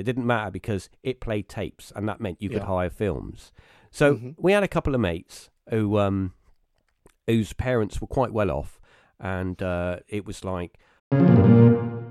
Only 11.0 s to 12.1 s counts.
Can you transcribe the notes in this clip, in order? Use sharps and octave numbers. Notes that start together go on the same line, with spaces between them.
C#3
F3
A#2
G2
A#2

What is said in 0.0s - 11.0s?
It didn't matter because it played tapes, and that meant you could hire films. So Mhm. we had a couple of mates who um whose parents were quite well off, and uh, it was like.